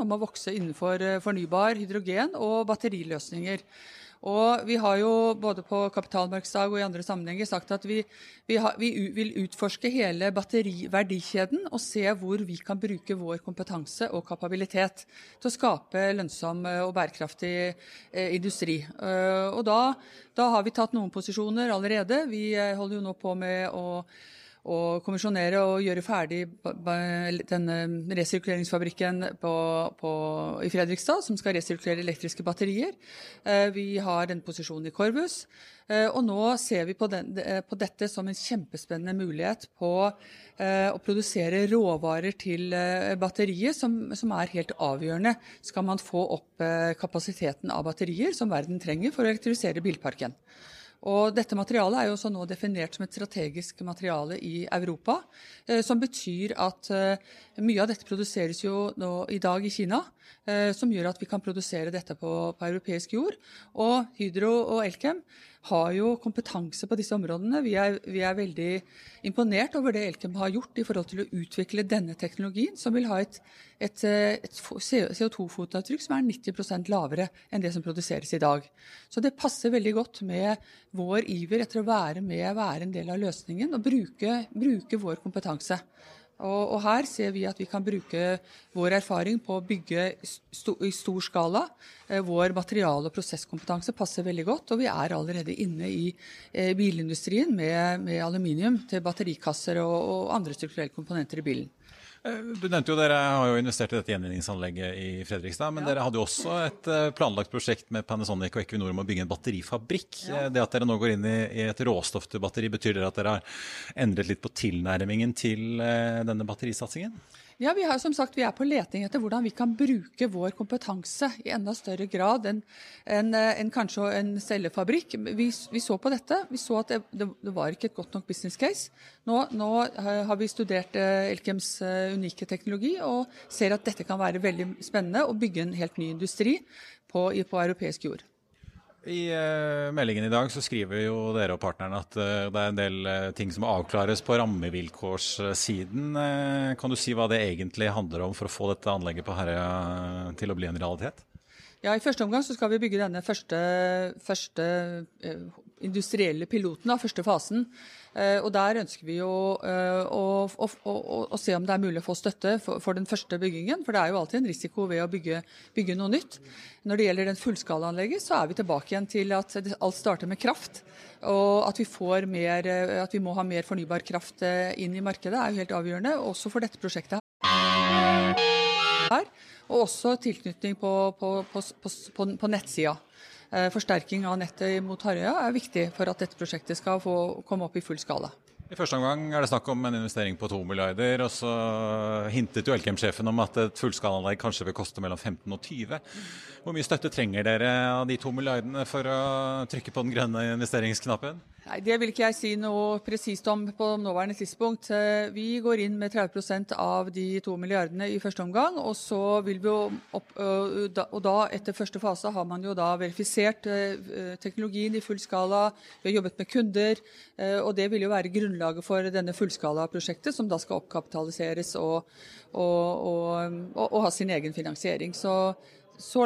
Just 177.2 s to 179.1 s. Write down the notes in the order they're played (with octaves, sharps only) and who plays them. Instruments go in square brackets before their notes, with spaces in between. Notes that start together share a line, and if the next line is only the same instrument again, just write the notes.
[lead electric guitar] F#2 [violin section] C6
[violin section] F4 F#5
[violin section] A#4 [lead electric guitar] B4 G#5
[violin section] G#4 E6 F6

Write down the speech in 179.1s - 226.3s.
her. Og også tilknytning på, på, på, på nettsida. Forsterking av nettet mot Harøya er viktig for at dette prosjektet skal få komme opp i full skala. I første omgang er det snakk om en investering på 2 milliarder, og så hintet jo Elkem-sjefen om at et fullskalaanlegg kanskje vil koste mellom 15 og 20. Hvor mye støtte trenger dere av de to milliardene for å trykke på den grønne investeringsknappen? Nei, Det vil ikke jeg si noe presist om på nåværende tidspunkt. Eh, vi går inn med 30% av de to milliardene i første omgang. Og så vil vi opp, og da etter første fase har man jo da verifisert eh, teknologien i full skala. Vi har jobbet med kunder. Eh, og det vil jo være grunnlaget for denne fullskalaprosjektet, som da skal oppkapitaliseres og, og, og, og ha sin egen finansiering. Så så